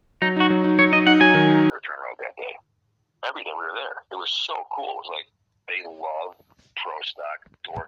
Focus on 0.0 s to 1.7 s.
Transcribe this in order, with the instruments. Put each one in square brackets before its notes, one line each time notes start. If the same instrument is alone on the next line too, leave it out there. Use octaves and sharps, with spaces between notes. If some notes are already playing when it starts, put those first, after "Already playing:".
[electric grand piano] F#3 [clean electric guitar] D#4
[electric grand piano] D#4 [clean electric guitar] F#4
[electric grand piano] F#3
D#4
[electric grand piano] F#3 [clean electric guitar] C#5
[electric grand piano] D#4 [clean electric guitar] D#5
[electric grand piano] D#4 [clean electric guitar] F#5
[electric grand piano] F#3 [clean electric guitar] G#5
[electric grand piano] D#3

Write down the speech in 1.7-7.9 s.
return road that day. Every day we were there. It was so cool. It was like they love pro stock door